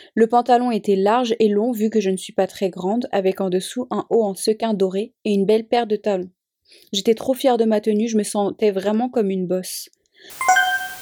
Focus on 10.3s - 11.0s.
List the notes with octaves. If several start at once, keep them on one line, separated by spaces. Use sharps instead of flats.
C6
F#5
G6